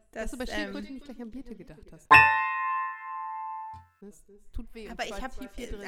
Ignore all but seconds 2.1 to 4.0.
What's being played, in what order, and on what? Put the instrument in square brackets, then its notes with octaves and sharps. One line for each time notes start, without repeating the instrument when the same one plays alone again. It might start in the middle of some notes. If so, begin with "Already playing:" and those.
[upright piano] A5 C6 A6 A#6 D#7 E7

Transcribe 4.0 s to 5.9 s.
Ne? Es tut weh. Aber ich habe, hier drin.